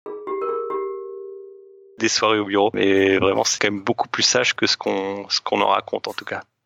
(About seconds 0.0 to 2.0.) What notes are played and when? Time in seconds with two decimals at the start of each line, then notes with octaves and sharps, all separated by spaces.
0.06 G#4
0.27 G4
0.42 A#4
0.49 G#4
0.70 G4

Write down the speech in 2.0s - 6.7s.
des soirées au bureau, mais vraiment c'est quand même beaucoup plus sage que ce qu'on ce qu'on en raconte en tout cas.